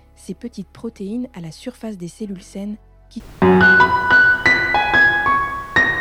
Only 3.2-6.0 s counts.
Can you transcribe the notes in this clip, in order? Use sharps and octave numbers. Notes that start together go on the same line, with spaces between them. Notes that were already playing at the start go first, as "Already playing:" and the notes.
F#2
F#6
B5
F#6
B6
G#5
G#6
C#6
A#6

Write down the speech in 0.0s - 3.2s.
ces petites protéines à la surface des cellules saines qui